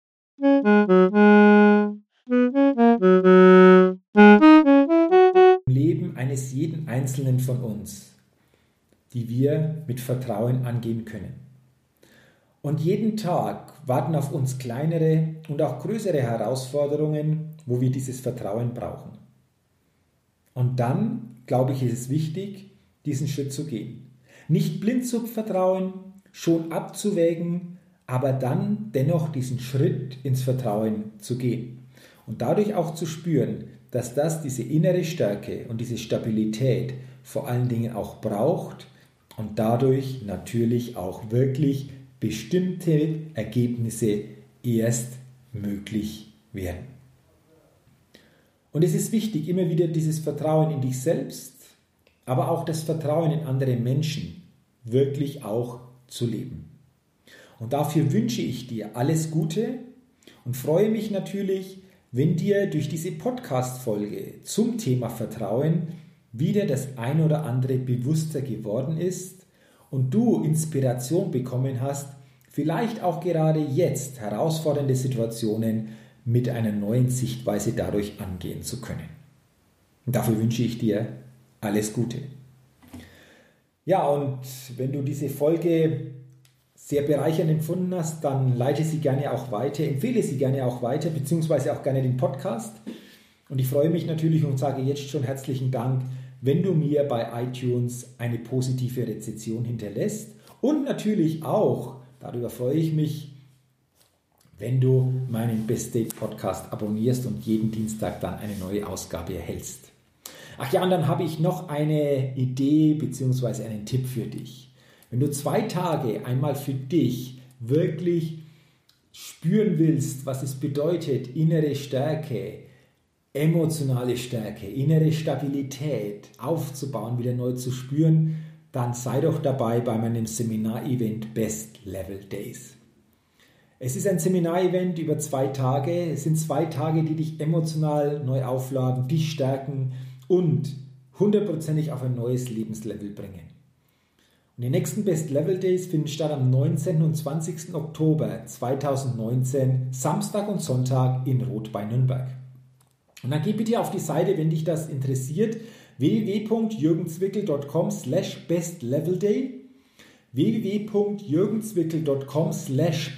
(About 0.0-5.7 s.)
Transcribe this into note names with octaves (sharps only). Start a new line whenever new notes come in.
C#4
G#3
F#3
G#3
B3
C#4
A#3
F#3
F#3
G#3
D#4
C#4
E4
F#4
F#4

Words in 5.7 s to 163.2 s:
Leben eines jeden Einzelnen von uns, die wir mit Vertrauen angehen können. Und jeden Tag warten auf uns kleinere und auch größere Herausforderungen, wo wir dieses Vertrauen brauchen. Und dann, glaube ich, ist es wichtig, diesen Schritt zu gehen. Nicht blind zu vertrauen, schon abzuwägen, aber dann dennoch diesen Schritt ins Vertrauen zu gehen und dadurch auch zu spüren, dass das diese innere Stärke und diese Stabilität vor allen Dingen auch braucht und dadurch natürlich auch wirklich bestimmte Ergebnisse erst möglich werden. Und es ist wichtig, immer wieder dieses Vertrauen in dich selbst, aber auch das Vertrauen in andere Menschen wirklich auch zu leben. Und dafür wünsche ich dir alles Gute und freue mich natürlich, wenn dir durch diese Podcast-Folge zum Thema Vertrauen wieder das ein oder andere bewusster geworden ist und du Inspiration bekommen hast, vielleicht auch gerade jetzt herausfordernde Situationen mit einer neuen Sichtweise dadurch angehen zu können. Und dafür wünsche ich dir alles Gute. Ja, und wenn du diese Folge sehr bereichernd empfunden hast, dann leite sie gerne auch weiter, empfehle sie gerne auch weiter, beziehungsweise auch gerne den Podcast. Und ich freue mich natürlich und sage jetzt schon herzlichen Dank, wenn du mir bei iTunes eine positive Rezension hinterlässt. Und natürlich auch, darüber freue ich mich, wenn du meinen Best Date Podcast abonnierst und jeden Dienstag dann eine neue Ausgabe erhältst. Ach ja, und dann habe ich noch eine Idee bzw. einen Tipp für dich. Wenn du zwei Tage einmal für dich wirklich spüren willst, was es bedeutet, innere Stärke, emotionale Stärke, innere Stabilität aufzubauen, wieder neu zu spüren, dann sei doch dabei bei meinem Seminar-Event Best Level Days. Es ist ein Seminar-Event über zwei Tage. Es sind zwei Tage, die dich emotional neu aufladen, dich stärken und hundertprozentig auf ein neues Lebenslevel bringen. Und die nächsten Best Level Days finden statt am 19. und 20. Oktober 2019, Samstag und Sonntag in Rot bei Nürnberg. Und dann geh bitte auf die Seite, wenn dich das interessiert, www.jürgenswickel.com slash bestlevelday www.jürgenswickel.com slash